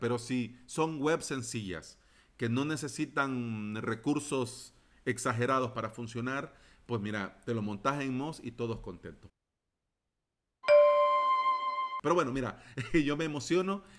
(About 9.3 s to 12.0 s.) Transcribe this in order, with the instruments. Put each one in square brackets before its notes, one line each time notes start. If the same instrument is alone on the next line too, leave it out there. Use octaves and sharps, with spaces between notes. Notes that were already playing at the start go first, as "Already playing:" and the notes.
[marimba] D5 [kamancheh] C6